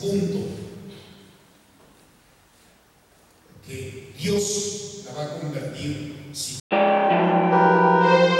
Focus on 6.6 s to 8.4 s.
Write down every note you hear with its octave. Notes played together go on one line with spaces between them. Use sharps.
G#3 F4 D5 G5
F3 F#3 E4
G4 A#4 B4
C5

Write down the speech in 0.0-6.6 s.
Punto. Porque Dios la va a convertir si